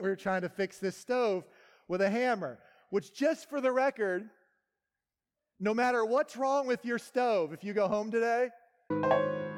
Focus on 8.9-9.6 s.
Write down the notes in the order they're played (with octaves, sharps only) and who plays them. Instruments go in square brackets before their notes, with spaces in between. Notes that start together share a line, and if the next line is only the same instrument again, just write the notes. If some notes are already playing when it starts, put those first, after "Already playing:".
Already playing: [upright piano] G#2 D#3 B4
C5
C#5